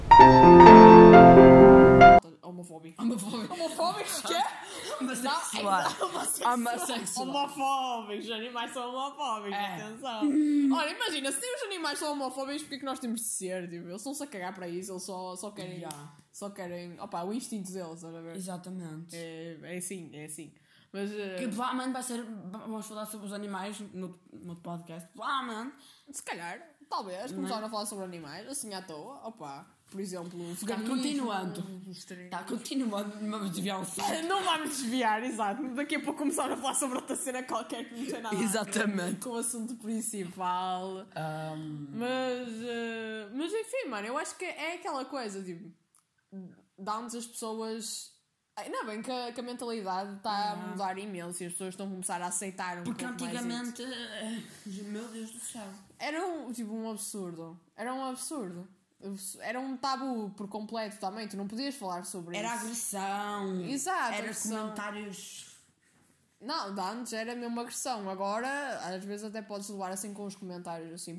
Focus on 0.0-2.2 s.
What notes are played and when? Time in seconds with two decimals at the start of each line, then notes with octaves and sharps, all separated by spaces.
0.11 A#5
0.19 C3 A5
0.43 F3
0.60 A#5
0.66 A3 A5
0.91 F3
1.13 C3 F5
1.36 C3
1.61 G3
1.83 C3
2.01 F5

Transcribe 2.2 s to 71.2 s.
tá- Homofóbico. Homofóbico. Homofóbicos? Que é? Homossexual. Não, Homossexual. Homofóbicos, os animais são homofóbicos, É. atenção. Olha, imagina, se os animais são homofóbicos, porque é que nós temos de ser? Tipo, eles estão-se a cagar para isso, eles só, só querem. Yeah. Só querem. Opa, o instinto deles, a ver? Exatamente. É, é assim, é assim. Mas. eh, Que provavelmente vai ser. Vamos falar sobre os animais no, no podcast. Provavelmente. Se calhar, talvez, começaram a falar sobre animais, assim à toa, opa, por exemplo, veganismo, continuando. o extremo- Tá, continuando. Vamos desviar o som. Não vamos desviar, exato. Daqui a pouco começaram a falar sobre outra cena qualquer que não tem nada Exatamente. com o assunto principal. Ahm, Mas, eh, mas enfim, mano, eu acho que é aquela coisa, tipo, dá-nos as pessoas. Ainda bem que a, que a mentalidade está a mudar imenso e as pessoas estão a começar a aceitar um porque pouco mais isso. antigamente. eh, Meu Deus do céu. Era um, tipo, um absurdo. Era um absurdo. Era um tabu por completo também. Tu não podias falar sobre Era isso. agressão. Exato, Era agressão. comentários. Não, de antes era mesmo agressão. Agora, às vezes até podes levar assim com os comentários, assim.